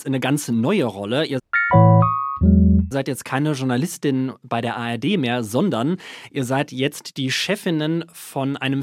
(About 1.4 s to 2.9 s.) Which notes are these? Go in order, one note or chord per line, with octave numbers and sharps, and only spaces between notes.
F6 A6 A#6 C#7
A2 E3 C#5 F#5 B5
C#6 D#6
E2 F#3 G#3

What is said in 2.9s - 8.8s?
seid jetzt keine Journalistin bei der ARD mehr, sondern ihr seid jetzt die Chefinnen von einem